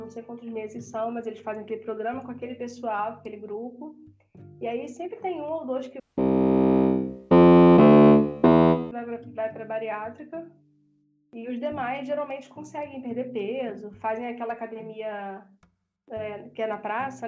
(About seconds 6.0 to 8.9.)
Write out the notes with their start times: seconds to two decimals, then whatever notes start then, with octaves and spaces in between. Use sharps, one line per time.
6.18 C2
7.31 F2
7.78 D2
8.43 E2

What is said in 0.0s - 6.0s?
não sei quantos meses são, mas eles fazem aquele programa com aquele pessoal, aquele grupo. E aí sempre tem um ou dois que